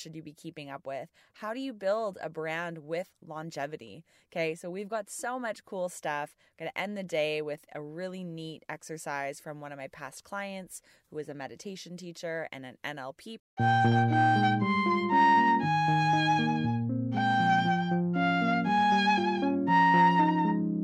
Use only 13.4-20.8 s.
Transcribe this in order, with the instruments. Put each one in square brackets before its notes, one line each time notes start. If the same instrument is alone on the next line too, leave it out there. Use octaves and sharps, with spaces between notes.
[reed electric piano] A#2 [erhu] G5
[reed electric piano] A#2
[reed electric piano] D#4 [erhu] G5
[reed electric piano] G#3
[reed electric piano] G3 [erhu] C6
[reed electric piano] F4
[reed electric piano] C#4 [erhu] A#5
[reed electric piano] A#3
[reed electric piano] D#3 [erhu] G#5
[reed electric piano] D#3
D#4
A#3
A#2
C4
[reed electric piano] G#3 [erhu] G5
[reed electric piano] F3
F3
F3
[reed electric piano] C#4 [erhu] F5
[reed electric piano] A#3
[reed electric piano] G3 [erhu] G#5
[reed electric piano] G3
F4
C#4
[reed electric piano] F3 [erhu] A#5
[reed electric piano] F3
D#4
G#3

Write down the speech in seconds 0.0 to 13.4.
should you be keeping up with? How do you build a brand with longevity? Okay, so we've got so much cool stuff. I'm going to end the day with a really neat exercise from one of my past clients who is a meditation teacher and an NLP